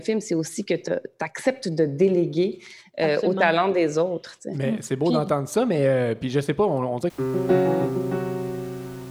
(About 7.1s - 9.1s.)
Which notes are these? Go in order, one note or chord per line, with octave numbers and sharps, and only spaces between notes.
C3
F#3
C#3 F#3 F#4
E3
C3
F#3
C3 F#3 F#4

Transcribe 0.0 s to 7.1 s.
film, c'est aussi que tu acceptes de déléguer euh, au talent des autres. tu sais. Mais c'est beau Puis- d'entendre ça, mais euh, puis je sais pas, on, on dirait